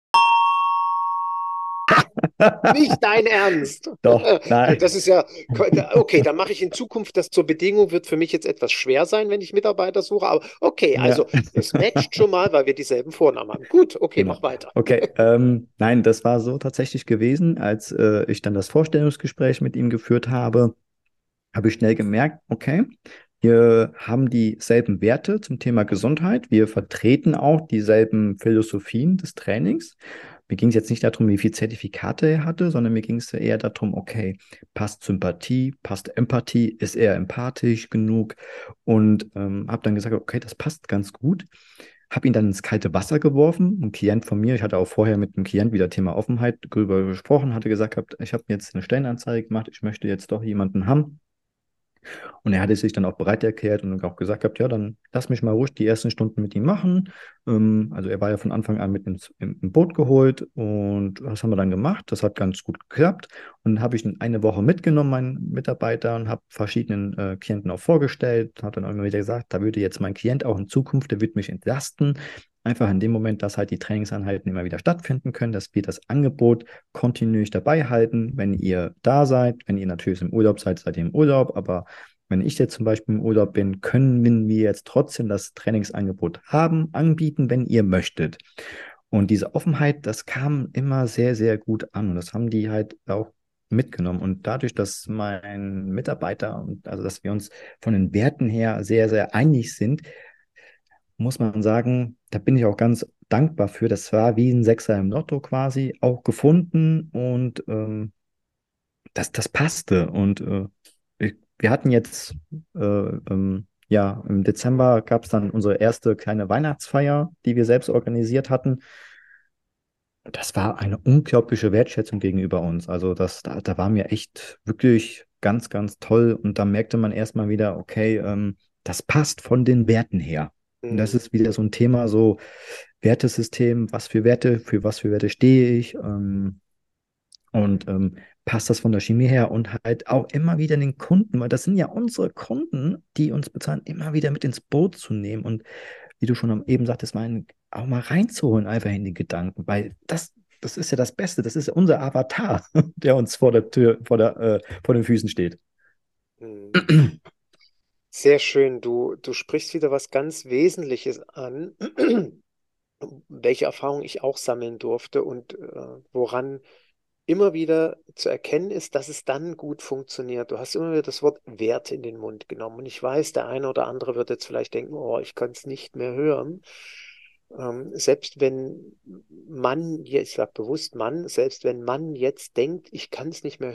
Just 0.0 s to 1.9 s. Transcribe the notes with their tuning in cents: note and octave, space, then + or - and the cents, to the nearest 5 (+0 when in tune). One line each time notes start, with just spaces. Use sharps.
A#5 +0 C#6 +0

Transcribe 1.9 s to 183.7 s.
Nicht dein Ernst. Doch, nein. Das ist ja, okay, dann mache ich in Zukunft das zur Bedingung, wird für mich jetzt etwas schwer sein, wenn ich Mitarbeiter suche, aber okay, also ja. es matcht schon mal, weil wir dieselben Vornamen haben. Gut, okay, genau. mach weiter. Okay, ähm, nein, das war so tatsächlich gewesen, als äh, ich dann das Vorstellungsgespräch mit ihm geführt habe, habe ich schnell gemerkt, okay, wir haben dieselben Werte zum Thema Gesundheit. Wir vertreten auch dieselben Philosophien des Trainings. Mir ging es jetzt nicht darum, wie viele Zertifikate er hatte, sondern mir ging es eher darum, okay, passt Sympathie, passt Empathie, ist er empathisch genug und ähm, habe dann gesagt, okay, das passt ganz gut. Habe ihn dann ins kalte Wasser geworfen. Ein Klient von mir, ich hatte auch vorher mit einem Klient wieder Thema Offenheit darüber gesprochen, hatte gesagt, ich habe jetzt eine Stellenanzeige gemacht, ich möchte jetzt doch jemanden haben und er hatte sich dann auch bereit erklärt und auch gesagt gehabt, ja, dann lass mich mal ruhig die ersten Stunden mit ihm machen. Ähm, also er war ja von Anfang an mit ins im, im, Boot geholt und das haben wir dann gemacht. Das hat ganz gut geklappt. Und dann habe ich eine Woche mitgenommen, meinen Mitarbeiter, und habe verschiedenen äh, Klienten auch vorgestellt. Habe dann auch immer wieder gesagt, da würde jetzt mein Klient auch in Zukunft, der wird mich entlasten. Einfach in dem Moment, dass halt die Trainingseinheiten immer wieder stattfinden können, dass wir das Angebot kontinuierlich dabei halten. Wenn ihr da seid, wenn ihr natürlich im Urlaub seid, seid ihr im Urlaub, aber wenn ich jetzt zum Beispiel im Urlaub bin, können wir jetzt trotzdem das Trainingsangebot haben, anbieten, wenn ihr möchtet. Und diese Offenheit, das kam immer sehr, sehr gut an. Und das haben die halt auch mitgenommen. Und dadurch, dass mein Mitarbeiter also dass wir uns von den Werten her sehr, sehr einig sind, muss man sagen, da bin ich auch ganz dankbar für. Das war wie ein Sechser im Lotto quasi auch gefunden und ähm, das, das passte. Und äh, wir hatten jetzt, äh, ähm, ja, im Dezember gab es dann unsere erste kleine Weihnachtsfeier, die wir selbst organisiert hatten. Das war eine unglaubliche Wertschätzung gegenüber uns. Also das, da, da war mir echt wirklich ganz, ganz toll. Und da merkte man erstmal wieder, okay, ähm, das passt von den Werten her. Und das mhm. ist wieder so ein Thema, so Wertesystem, was für Werte, für was für Werte stehe ich ähm, und ähm, passt das von der Chemie her und halt auch immer wieder den Kunden, weil das sind ja unsere Kunden, die uns bezahlen, immer wieder mit ins Boot zu nehmen und wie du schon eben sagtest, mal auch mal reinzuholen, einfach in die Gedanken, weil das, das ist ja das Beste, das ist ja unser Avatar, der uns vor der Tür, vor, der, äh, vor den Füßen steht. Sehr schön. Du, du sprichst wieder was ganz Wesentliches an, welche Erfahrung ich auch sammeln durfte und äh, woran immer wieder zu erkennen ist, dass es dann gut funktioniert. Du hast immer wieder das Wort Wert in den Mund genommen. Und ich weiß, der eine oder andere wird jetzt vielleicht denken, oh, ich kann es nicht mehr hören. Ähm, selbst wenn man, ich sage bewusst Mann, selbst wenn man jetzt denkt, ich kann es nicht mehr